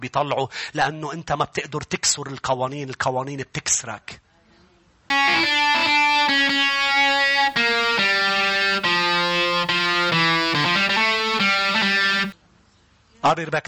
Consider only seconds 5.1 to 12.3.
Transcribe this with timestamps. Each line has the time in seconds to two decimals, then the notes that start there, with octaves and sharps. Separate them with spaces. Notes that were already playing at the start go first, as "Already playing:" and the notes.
Already playing: C#4
5.28 F4
5.35 E4
5.43 D4
5.74 E4
5.85 D4
6.29 C#4
6.49 C#4
7.56 A#3
7.99 G3
8.84 F3
9.69 F3
10.12 E3
10.55 D3
10.65 F3
10.75 G3
10.89 G3
10.97 A3
11.40 G3
11.75 A3
11.82 G3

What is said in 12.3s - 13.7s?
قرر بدك